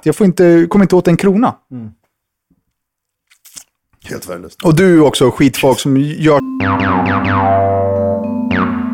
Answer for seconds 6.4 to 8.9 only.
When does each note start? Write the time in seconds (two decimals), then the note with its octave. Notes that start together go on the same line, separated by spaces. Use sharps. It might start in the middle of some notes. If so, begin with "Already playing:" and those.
Already playing: C4
6.60 G2
6.80 G2
6.88 F#2 B3
7.05 G2
7.14 G3
7.25 G2 G3
7.42 A3
7.96 A3
8.24 B3
8.51 F#2